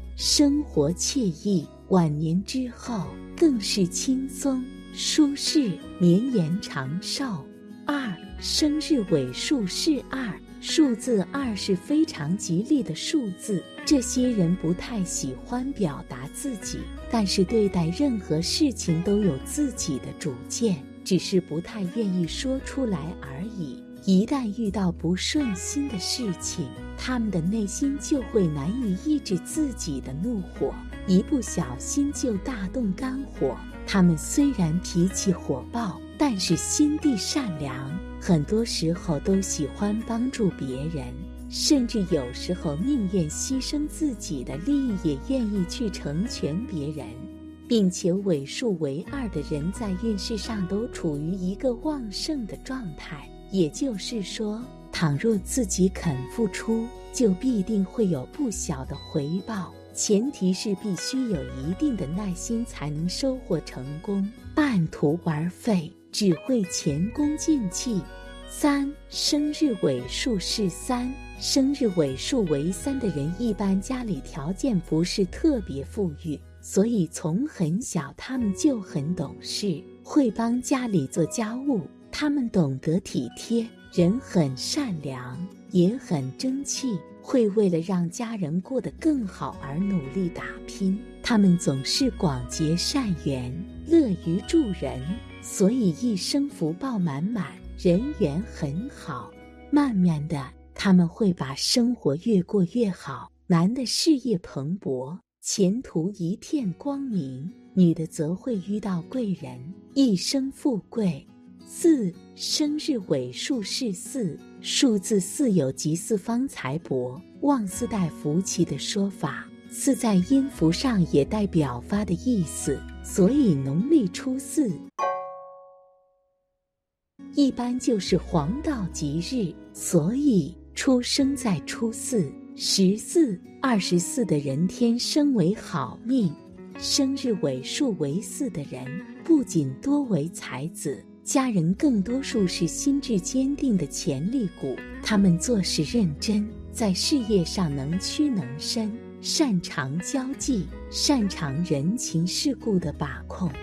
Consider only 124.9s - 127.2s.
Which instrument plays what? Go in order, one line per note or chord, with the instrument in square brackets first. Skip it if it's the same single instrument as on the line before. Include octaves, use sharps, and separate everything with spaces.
[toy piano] C#5 F5 F#5 G#5 A5 C#6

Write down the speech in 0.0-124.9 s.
生活惬意。晚年之后更是轻松舒适，绵延长寿。二生日尾数是二，数字二是非常吉利的数字。这些人不太喜欢表达自己，但是对待任何事情都有自己的主见，只是不太愿意说出来而已。一旦遇到不顺心的事情，他们的内心就会难以抑制自己的怒火，一不小心就大动肝火。他们虽然脾气火爆。但是心地善良，很多时候都喜欢帮助别人，甚至有时候宁愿牺牲自己的利益，也愿意去成全别人，并且尾数为二的人在运势上都处于一个旺盛的状态。也就是说，倘若自己肯付出，就必定会有不小的回报，前提是必须有一定的耐心，才能收获成功。半途而废。只会前功尽弃。三生日尾数是三，生日尾数为三的人，一般家里条件不是特别富裕，所以从很小他们就很懂事，会帮家里做家务。他们懂得体贴，人很善良，也很争气，会为了让家人过得更好而努力打拼。他们总是广结善缘，乐于助人。所以一生福报满满，人缘很好。慢慢的，他们会把生活越过越好。男的事业蓬勃，前途一片光明；女的则会遇到贵人，一生富贵。四生日尾数是四，数字四有吉四方财帛、旺四带福气的说法。四在音符上也代表发的意思，所以农历初四。